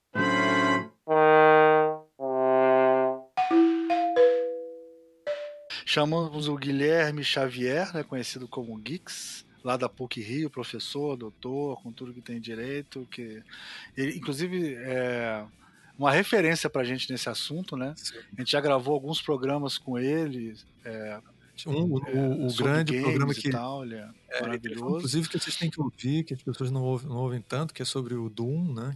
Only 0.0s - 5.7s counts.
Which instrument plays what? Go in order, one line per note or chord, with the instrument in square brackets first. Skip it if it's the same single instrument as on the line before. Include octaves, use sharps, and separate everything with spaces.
[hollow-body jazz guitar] A2 F#3 [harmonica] D3 C5 [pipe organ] A3 C#4 B5
[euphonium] D#3
C3
[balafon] F#5
E4
F5
B4
D5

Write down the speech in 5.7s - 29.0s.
Chamamos o Guilherme Xavier, né, conhecido como Geeks, lá da PUC Rio, professor, doutor, com tudo que tem direito, que ele, inclusive é uma referência para a gente nesse assunto, né? Sim. A gente já gravou alguns programas com ele, é, um, é, o, o grande programa que. Tal, é, é maravilhoso. Inclusive, que vocês têm que ouvir, que as pessoas não ouvem, não ouvem tanto, que é sobre o Doom, né?